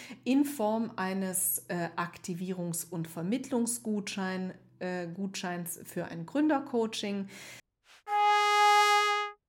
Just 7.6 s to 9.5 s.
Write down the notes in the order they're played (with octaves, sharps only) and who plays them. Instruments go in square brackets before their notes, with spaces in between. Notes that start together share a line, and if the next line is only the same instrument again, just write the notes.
[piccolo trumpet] G#4 [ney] G#5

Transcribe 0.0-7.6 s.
in Form eines äh, Aktivierungs- und Vermittlungsgutscheins äh, Gutscheins für ein Gründercoaching.